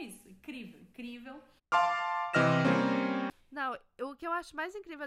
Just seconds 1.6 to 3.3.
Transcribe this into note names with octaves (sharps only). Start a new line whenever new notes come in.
F5 A5 C6 D6 F6
C3 E3 D#5 F6 A#6 E7
G3 A#3 C4 C#4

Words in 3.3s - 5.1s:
Não, o que eu acho mais incrível